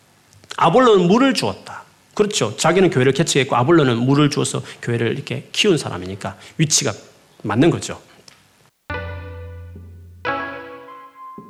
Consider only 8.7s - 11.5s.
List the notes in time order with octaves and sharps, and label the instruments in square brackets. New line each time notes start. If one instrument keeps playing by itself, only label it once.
[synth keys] F2 [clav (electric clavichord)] D4 B4
[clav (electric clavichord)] C#4 E4 B4
[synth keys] C6